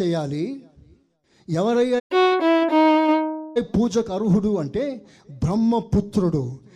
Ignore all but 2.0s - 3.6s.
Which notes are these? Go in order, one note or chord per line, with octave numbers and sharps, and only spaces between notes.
F#4
E4
D#4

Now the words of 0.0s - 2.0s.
చేయాలి? ఎవరయ్యా